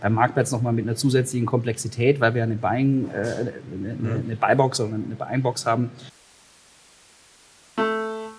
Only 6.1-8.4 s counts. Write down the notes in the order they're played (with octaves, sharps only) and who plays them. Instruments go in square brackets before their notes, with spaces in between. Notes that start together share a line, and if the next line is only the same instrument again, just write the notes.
[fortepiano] A3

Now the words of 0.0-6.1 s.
Beim Marktplatz nochmal mit einer zusätzlichen Komplexität, weil wir eine Buying, äh, eine, eine, eine Buybox oder eine Buyingbox haben,